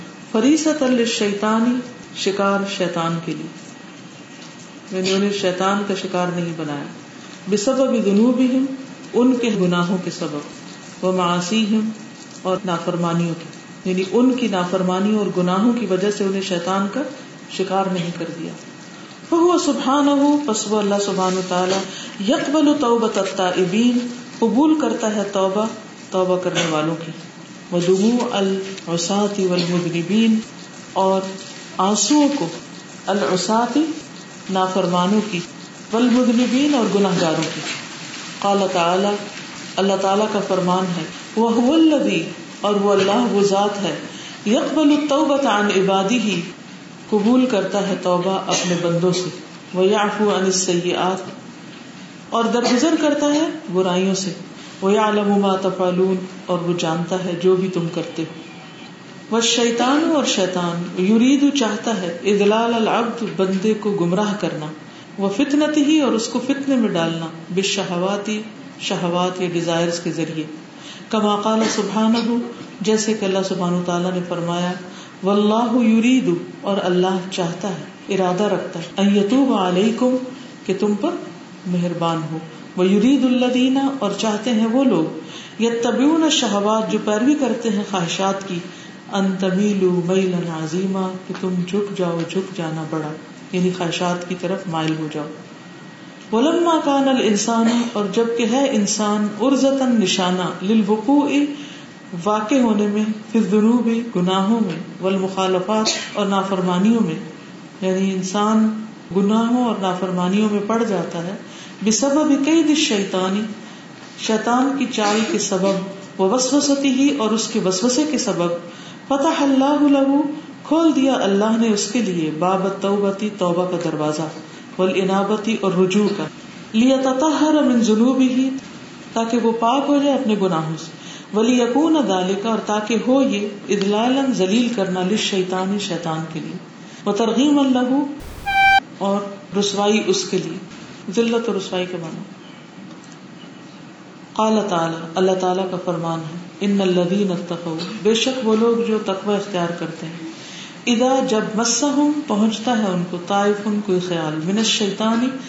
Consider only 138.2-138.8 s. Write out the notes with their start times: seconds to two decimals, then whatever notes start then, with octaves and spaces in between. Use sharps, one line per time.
138.48 G5